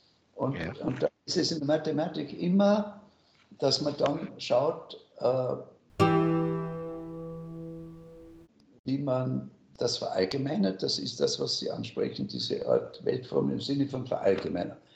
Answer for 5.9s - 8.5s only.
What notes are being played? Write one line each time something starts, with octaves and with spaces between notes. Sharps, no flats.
E3 E4 G4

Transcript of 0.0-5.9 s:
Und, ja. und da ist es in der Mathematik immer, dass man dann schaut, äh,